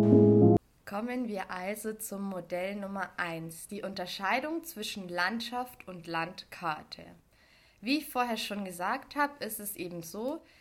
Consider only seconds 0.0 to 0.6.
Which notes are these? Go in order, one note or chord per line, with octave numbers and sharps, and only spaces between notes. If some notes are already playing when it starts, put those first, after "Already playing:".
Already playing: A2 G#3
A2
F3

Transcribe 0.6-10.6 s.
Kommen wir also zum Modell Nummer 1, die Unterscheidung zwischen Landschaft und Landkarte. Wie ich vorher schon gesagt habe, ist es eben so,